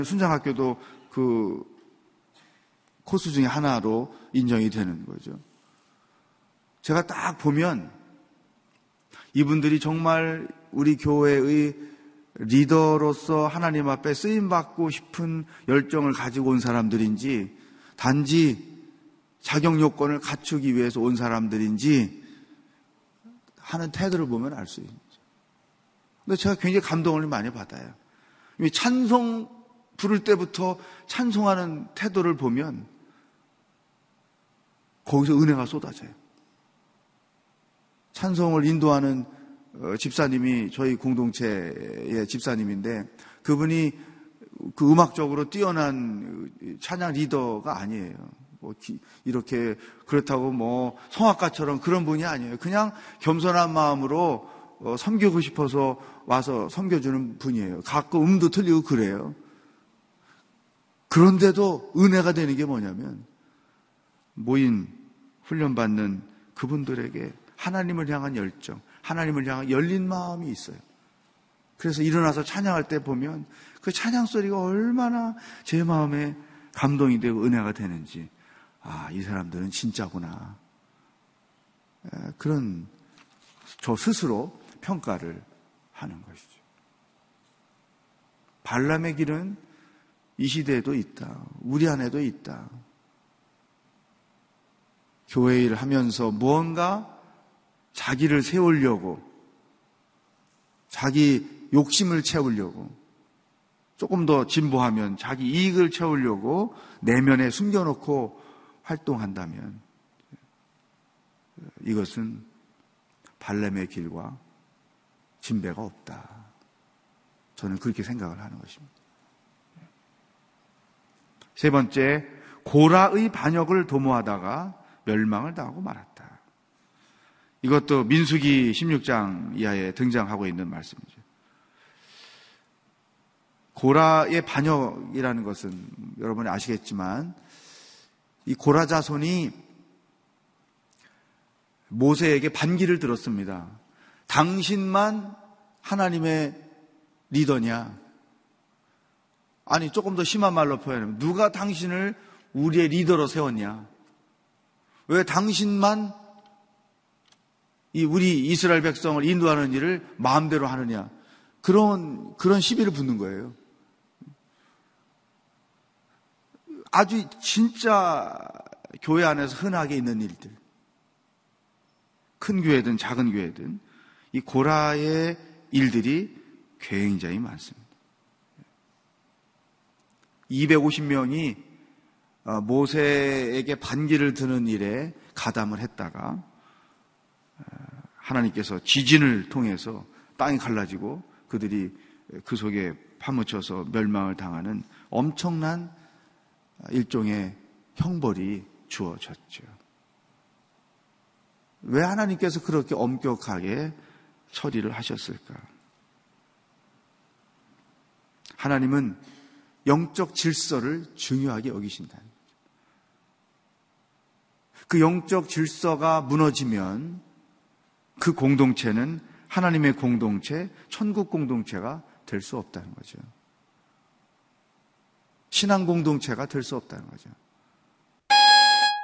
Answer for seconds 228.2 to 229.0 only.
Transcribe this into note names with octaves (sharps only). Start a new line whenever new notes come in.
G#5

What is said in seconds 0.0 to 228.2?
순장학교도 그 코스 중에 하나로 인정이 되는 거죠. 제가 딱 보면 이분들이 정말 우리 교회의 리더로서 하나님 앞에 쓰임 받고 싶은 열정을 가지고 온 사람들인지 단지 자격 요건을 갖추기 위해서 온 사람들인지 하는 태도를 보면 알수 있죠. 근데 제가 굉장히 감동을 많이 받아요. 찬송 부를 때부터 찬송하는 태도를 보면 거기서 은혜가 쏟아져요. 찬송을 인도하는 어, 집사님이 저희 공동체의 집사님인데 그분이 그 음악적으로 뛰어난 찬양 리더가 아니에요. 뭐 이렇게 그렇다고 뭐 성악가처럼 그런 분이 아니에요. 그냥 겸손한 마음으로 어, 섬기고 싶어서 와서 섬겨주는 분이에요. 가끔 음도 틀리고 그래요. 그런데도 은혜가 되는 게 뭐냐면 모인 훈련받는 그분들에게 하나님을 향한 열정, 하나님을 향한 열린 마음이 있어요. 그래서 일어나서 찬양할 때 보면 그 찬양 소리가 얼마나 제 마음에 감동이 되고 은혜가 되는지, 아, 이 사람들은 진짜구나. 그런 저 스스로 평가를 하는 것이죠. 발람의 길은 이 시대에도 있다. 우리 안에도 있다. 교회 일 하면서 무언가 자기를 세우려고, 자기 욕심을 채우려고, 조금 더 진보하면 자기 이익을 채우려고 내면에 숨겨놓고 활동한다면 이것은 발렘의 길과 진배가 없다. 저는 그렇게 생각을 하는 것입니다. 세 번째, 고라의 반역을 도모하다가 멸망을 당하고 말았다. 이것도 민수기 16장 이하에 등장하고 있는 말씀이죠. 고라의 반역이라는 것은 여러분이 아시겠지만 이 고라 자손이 모세에게 반기를 들었습니다. 당신만 하나님의 리더냐? 아니, 조금 더 심한 말로 표현하면, 누가 당신을 우리의 리더로 세웠냐? 왜 당신만 이 우리 이스라엘 백성을 인도하는 일을 마음대로 하느냐? 그런, 그런 시비를 붙는 거예요. 아주 진짜 교회 안에서 흔하게 있는 일들. 큰 교회든 작은 교회든 이 고라의 일들이 굉장히 많습니다. 250명이 어, 모세에게 반기를 드는 일에 가담을 했다가 어, 하나님께서 지진을 통해서 땅이 갈라지고 그들이 그 속에 파묻혀서 멸망을 당하는 엄청난 일종의 형벌이 주어졌죠. 왜 하나님께서 그렇게 엄격하게 처리를 하셨을까? 하나님은 영적 질서를 중요하게 여기신다. 그 영적 질서가 무너지면 그 공동체는 하나님의 공동체, 천국 공동체가 될수 없다는 거죠. 신앙 공동체가 될수 없다는 거죠.